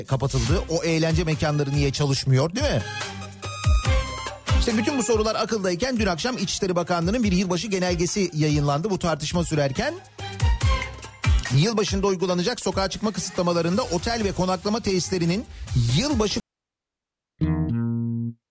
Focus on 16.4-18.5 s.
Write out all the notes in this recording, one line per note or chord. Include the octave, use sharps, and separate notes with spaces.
E2 D#3
A#2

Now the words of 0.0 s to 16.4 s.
kapatıldı? O eğlence mekanları niye çalışmıyor değil mi? İşte bütün bu sorular akıldayken dün akşam İçişleri Bakanlığı'nın bir yılbaşı genelgesi yayınlandı bu tartışma sürerken. Yılbaşında uygulanacak sokağa çıkma kısıtlamalarında otel ve konaklama tesislerinin yılbaşı